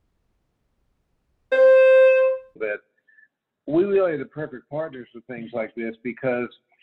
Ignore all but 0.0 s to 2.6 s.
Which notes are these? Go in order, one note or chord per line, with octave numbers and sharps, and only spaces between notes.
C5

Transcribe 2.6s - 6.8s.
bit. We really are the perfect partners for things like this because